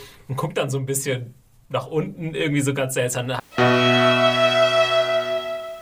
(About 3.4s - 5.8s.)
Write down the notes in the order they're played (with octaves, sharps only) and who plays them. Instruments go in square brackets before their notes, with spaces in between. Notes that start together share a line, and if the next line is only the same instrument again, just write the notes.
[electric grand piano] B2 F#4 D#5 [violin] E5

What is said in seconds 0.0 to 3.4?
und guckt dann so ein bisschen nach unten irgendwie so ganz seltsam.